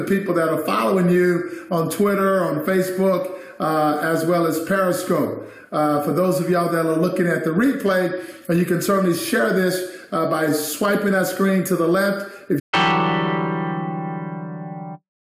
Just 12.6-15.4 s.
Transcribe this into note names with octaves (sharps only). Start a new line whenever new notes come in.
D3 E3 F#3 G3 G4 A4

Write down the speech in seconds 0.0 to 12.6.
people that are following you on Twitter, on Facebook, uh, as well as Periscope. Uh, for those of y'all that are looking at the replay, uh, you can certainly share this uh, by swiping that screen to the left if